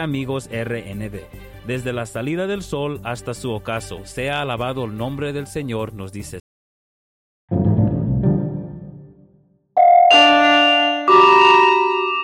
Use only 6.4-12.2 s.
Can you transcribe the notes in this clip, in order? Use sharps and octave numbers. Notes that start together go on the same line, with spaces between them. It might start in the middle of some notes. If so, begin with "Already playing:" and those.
G1 F#2 A2 F3
G#2 E3 F3 A3
C2 A2 F3 D4
A1
C2
D#1 D3 F3 G3
D#5 F5 F#5
D4 F7
F#4 G4 A#5 B5 D6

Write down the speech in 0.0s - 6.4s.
Amigos RNB. desde la salida del sol hasta su ocaso. Sea alabado el nombre del Señor, nos dice